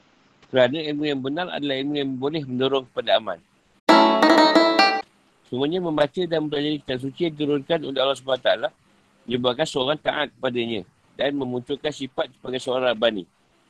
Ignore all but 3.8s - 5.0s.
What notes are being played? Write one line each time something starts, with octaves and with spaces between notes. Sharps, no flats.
F#3 A3 C#4 E4
D#4
E4
D#4
E4
G4